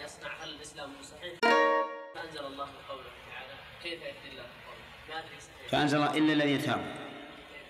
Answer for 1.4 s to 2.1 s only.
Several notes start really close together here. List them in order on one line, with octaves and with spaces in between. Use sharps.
A#4 E4 D#4 C#5